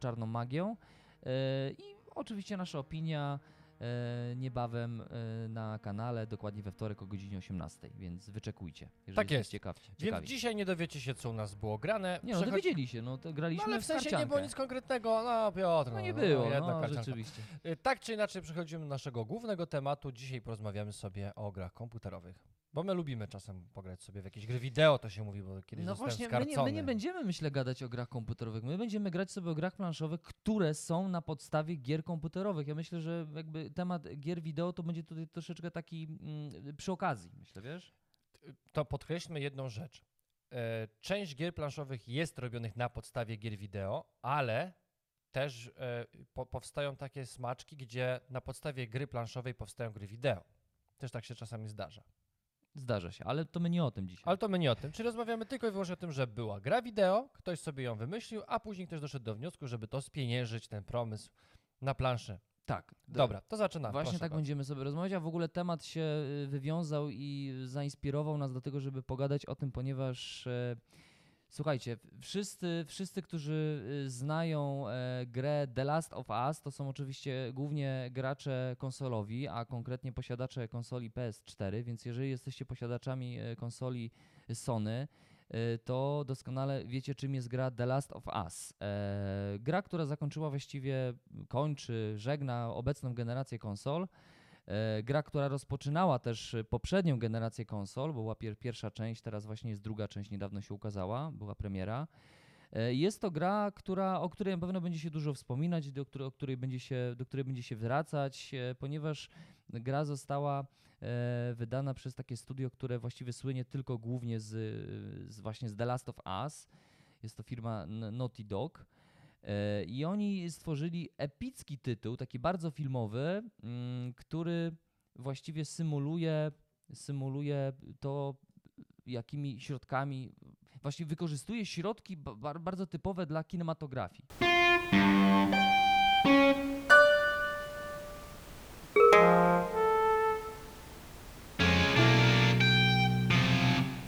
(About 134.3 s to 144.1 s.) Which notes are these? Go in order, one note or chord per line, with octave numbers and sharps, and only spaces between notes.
F4
G2
G5
C#4
D5 F#6
G#4 A#4
F3 G#3
A4
F2 G#3 C#4
B1 A#3 D4 E4
G5
C3 F3